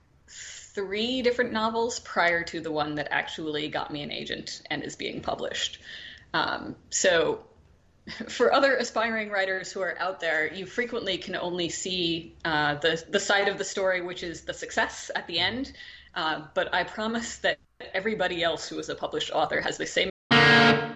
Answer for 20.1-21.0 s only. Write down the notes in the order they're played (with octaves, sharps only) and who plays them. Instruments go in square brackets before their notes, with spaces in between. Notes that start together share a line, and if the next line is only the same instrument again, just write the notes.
[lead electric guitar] D3 A#3